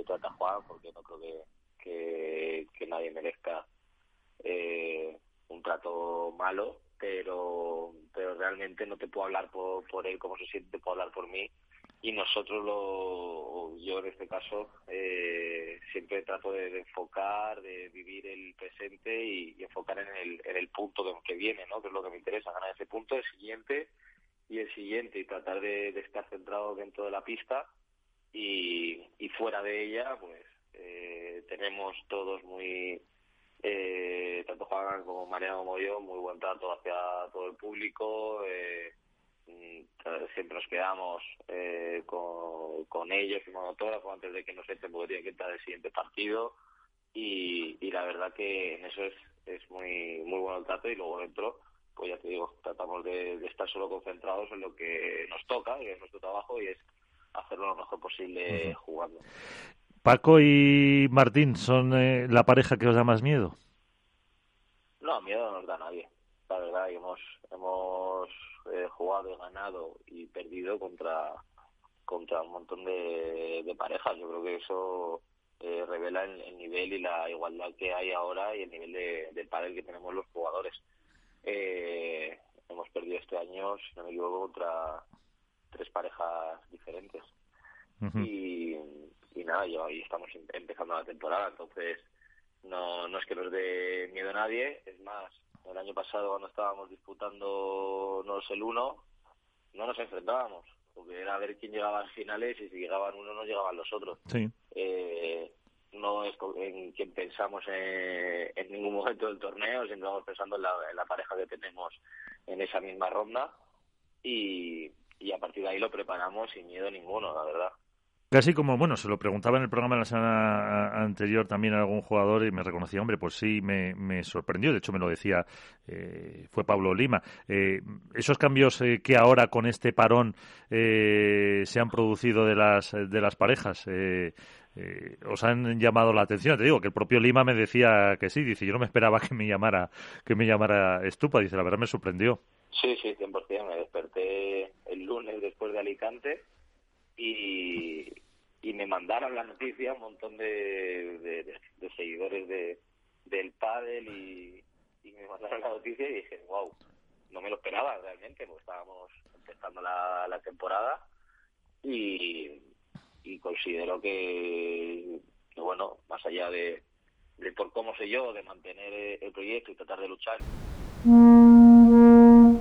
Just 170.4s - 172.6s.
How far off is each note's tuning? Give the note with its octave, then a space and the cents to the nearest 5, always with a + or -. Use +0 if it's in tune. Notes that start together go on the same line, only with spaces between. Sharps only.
A#3 +15
A#3 +15